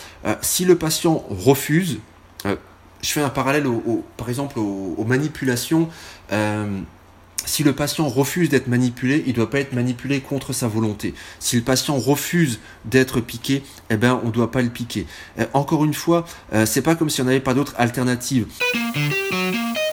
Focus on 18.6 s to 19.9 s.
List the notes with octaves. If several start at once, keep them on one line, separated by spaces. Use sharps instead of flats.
B4
A#3
D3
G4
F#3
A#3
D#5